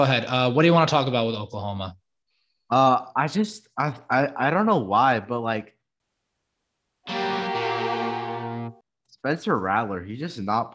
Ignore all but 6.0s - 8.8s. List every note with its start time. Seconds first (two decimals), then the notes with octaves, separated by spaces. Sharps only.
7.09 F#3 G3 A#3 F#4 G4
7.56 A#2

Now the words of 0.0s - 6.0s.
ahead. Uh, what do you want to talk about with Oklahoma? Uh, I just I I, I don't know why, but like